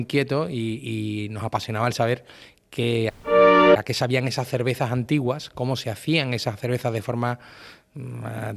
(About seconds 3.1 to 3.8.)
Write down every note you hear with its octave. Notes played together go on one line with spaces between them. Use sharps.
F#3 D4 A#4 D5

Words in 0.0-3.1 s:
inquieto y, nos apasionaba el saber que,